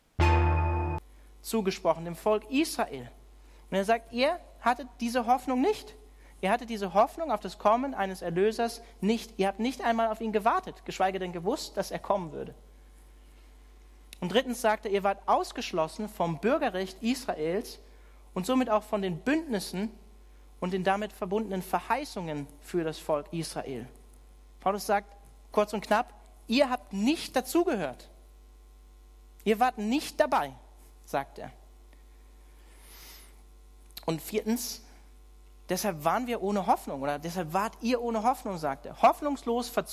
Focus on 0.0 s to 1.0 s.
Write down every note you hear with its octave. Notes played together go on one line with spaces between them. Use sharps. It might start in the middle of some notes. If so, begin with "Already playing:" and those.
E2 D#3 F4 A5 D#7